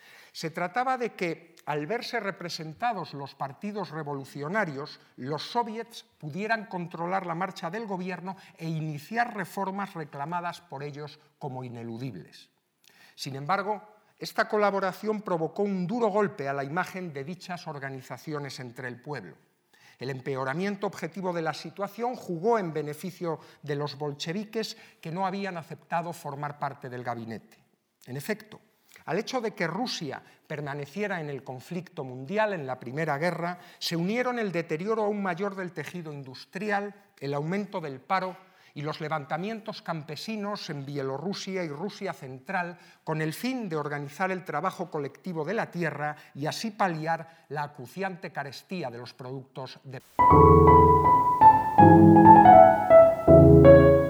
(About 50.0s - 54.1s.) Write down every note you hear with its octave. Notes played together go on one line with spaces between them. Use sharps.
B5
E2 D3 C#6
B5
B5
A5
G#2 E3 G#5
G#5
A5
G#5
F#5
E5
E5
E2 C#3 E3 E5
C#5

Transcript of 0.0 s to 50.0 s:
Se trataba de que, al verse representados los partidos revolucionarios, los soviets pudieran controlar la marcha del gobierno e iniciar reformas reclamadas por ellos como ineludibles. Sin embargo, esta colaboración provocó un duro golpe a la imagen de dichas organizaciones entre el pueblo. El empeoramiento objetivo de la situación jugó en beneficio de los bolcheviques que no habían aceptado formar parte del gabinete. En efecto, al hecho de que Rusia permaneciera en el conflicto mundial, en la Primera Guerra, se unieron el deterioro aún mayor del tejido industrial, el aumento del paro y los levantamientos campesinos en Bielorrusia y Rusia Central con el fin de organizar el trabajo colectivo de la tierra y así paliar la acuciante carestía de los productos de